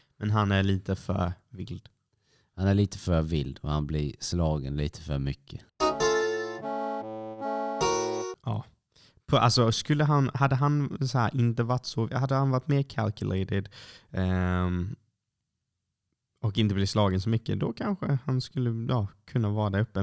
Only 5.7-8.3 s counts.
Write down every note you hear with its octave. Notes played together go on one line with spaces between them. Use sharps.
A3 C#4 D#4 F#4
F4 A4
A2
A3 C#4
A2
A3 C#4
A2 F#4 A#4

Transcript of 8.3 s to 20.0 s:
Ja. På, alltså, skulle han, hade han så här, inte varit så, hade han varit mer calculated ehm, och inte blivit slagen så mycket, då kanske han skulle ja, kunna vara där uppe.